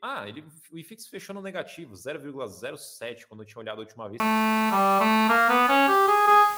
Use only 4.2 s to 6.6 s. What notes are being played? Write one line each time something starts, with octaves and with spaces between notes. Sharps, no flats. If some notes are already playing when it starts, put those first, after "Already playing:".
Already playing: A3
G3
A3
A#3
B3
C#4
G4
G#4
G#4